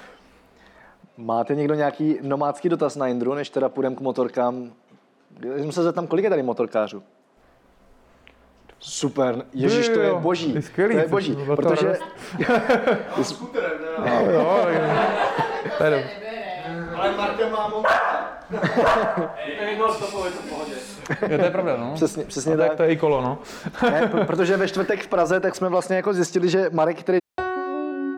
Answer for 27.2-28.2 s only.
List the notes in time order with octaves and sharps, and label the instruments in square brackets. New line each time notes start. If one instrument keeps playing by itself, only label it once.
[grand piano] F#4
[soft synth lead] C#4
D4
C#4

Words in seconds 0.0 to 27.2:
Máte někdo nějaký nomádský dotaz na Indru, než teda půjdeme k motorkám? Já se zeptám, kolik je tady motorkářů? Super, Ježíš, to je boží. je skvělý, to je to- boží, to- to- protože No, jo, je. Ale Marta má moc. Jo, to je pravda, no. přesně, přesně tak tak. to je i kolo, no. Ne, pr- protože ve čtvrtek v Praze, tak jsme vlastně jako zjistili, že Marek, který